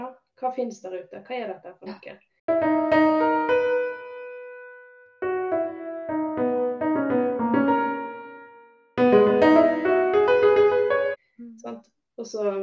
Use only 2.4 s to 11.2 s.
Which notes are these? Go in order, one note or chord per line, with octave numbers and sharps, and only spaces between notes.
E4
D#4
D#4
A#4
B4
F#4
E4
D#4
B3
D#4
C#4
B3
A#3
C#4
A#4
B3
G#3
B3
D#4
E4
F#4
G#4
B4
G#4
G#4
B4
C#5